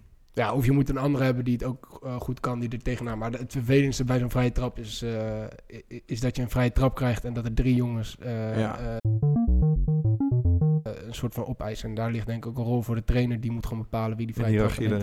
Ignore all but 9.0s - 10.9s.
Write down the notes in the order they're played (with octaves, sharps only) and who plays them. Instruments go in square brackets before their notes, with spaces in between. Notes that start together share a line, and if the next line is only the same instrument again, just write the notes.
[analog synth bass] A2
D3
A#3
B1
D#3
F#1
D#3
A2
C#4
B2
F2
D#3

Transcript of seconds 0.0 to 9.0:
Ja, of je moet een andere hebben die het ook eh, goed kan, die er tegenaan. Maar het vervelendste bij zo'n vrije trap is, eh, is dat je een vrije trap krijgt en dat er drie jongens eh, Ja.